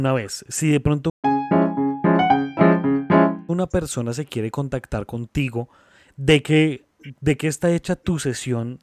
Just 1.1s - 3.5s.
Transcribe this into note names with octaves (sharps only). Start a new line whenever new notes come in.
C#3 G#5
F3 G#3 C#4 E4
C#3
F3 G#3 C#4 E4
F#5
C#3 G5
F3 G#3 C#4 E4
C#3
F3 G#3 C#4 E4